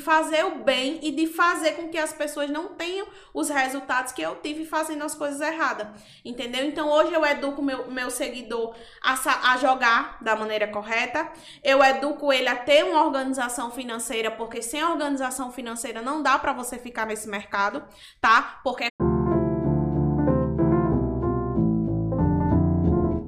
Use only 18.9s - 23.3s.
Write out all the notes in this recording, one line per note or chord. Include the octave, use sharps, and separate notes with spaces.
D2 C3 F3 F4
F4
D2 C3 F3 E4
D2 D3 F3
D2 D3 F3
D4
D2 C3 E3 C4
D2 C3 E3 E4
F4
E4
C2 B2
C2 B2 F4
A1 A2 E3 E4
A1 A2 E3
C4
F1 F2 D3 D4
D4
F1 F2 D3 E4
E1 D2 D3 F3
F4
E4